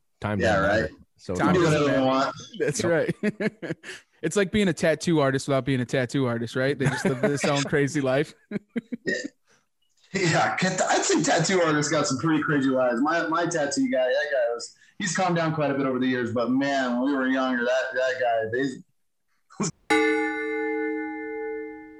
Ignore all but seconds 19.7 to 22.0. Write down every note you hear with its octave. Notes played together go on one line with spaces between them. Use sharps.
D#4 A4 G#5 F#6 A6 C7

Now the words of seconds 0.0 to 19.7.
Time. To yeah, right. matter. So Time do whatever matter. I want. That's right. it's like being a tattoo artist without being a tattoo artist, right? They just live this own crazy life. Yeah, I'd say tattoo artists got some pretty crazy lives. My my tattoo guy, that guy was he's calmed down quite a bit over the years, but man, when we were younger, that that guy, they those